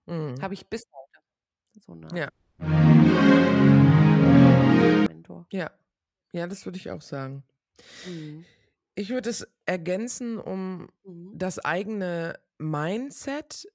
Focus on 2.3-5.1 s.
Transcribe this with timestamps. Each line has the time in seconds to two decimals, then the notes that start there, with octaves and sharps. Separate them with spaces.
2.58 F2 D#3 A#3
2.97 F3 G#3 C#4 F#4 C5
3.35 F#2 C#3 G#3
3.76 G#2 D#3 G#3
4.14 F2 C3 F3 A#3 C#4
4.54 G#2 F3 G#3 D#4 A#4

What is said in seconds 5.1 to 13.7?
Mentor. Ja, ja, das würde ich auch sagen. Mhm. Ich würde es ergänzen um mhm. das eigene Mindset.